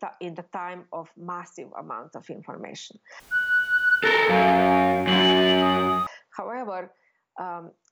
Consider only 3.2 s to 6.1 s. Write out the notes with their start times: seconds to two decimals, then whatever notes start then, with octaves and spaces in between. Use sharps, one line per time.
3.31 F#6
4.04 A4 A#4 A#6
4.29 F#2 F5
5.07 F#2 F#7
5.61 D#6